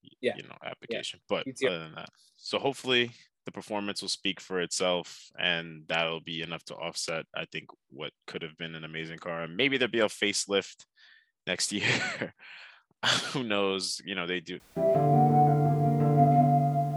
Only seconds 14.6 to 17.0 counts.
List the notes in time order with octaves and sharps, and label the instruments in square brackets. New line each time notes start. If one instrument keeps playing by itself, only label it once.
[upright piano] G3 [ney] E5
[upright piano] D3 [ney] F5
[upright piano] A#3 [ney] F#5
[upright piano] D3 [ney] F#5
[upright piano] D3 [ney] F5
[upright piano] D3
A#3
D3
B3
D3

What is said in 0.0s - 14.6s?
Yeah. you know, application. But GTR. other than that, so hopefully the performance will speak for itself, and that'll be enough to offset, I think, what could have been an amazing car. Maybe there'll be a facelift next year. Who knows? You know, they do.